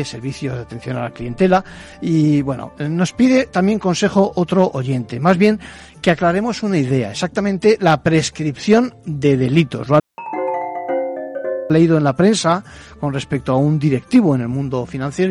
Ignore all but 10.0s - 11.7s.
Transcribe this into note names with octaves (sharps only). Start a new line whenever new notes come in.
A#5
A5
D#4 F#4 C5 F#5
A5
F5
F#5
F5
C#4 F4 C5 F#5
D#5
C#5
F#4 C5 D#5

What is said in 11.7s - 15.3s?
leído en la prensa con respecto a un directivo en el mundo financiero